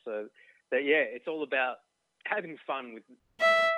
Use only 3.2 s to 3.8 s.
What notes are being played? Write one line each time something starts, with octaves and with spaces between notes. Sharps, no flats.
E5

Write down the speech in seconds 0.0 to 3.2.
So that yeah, it's all about having fun with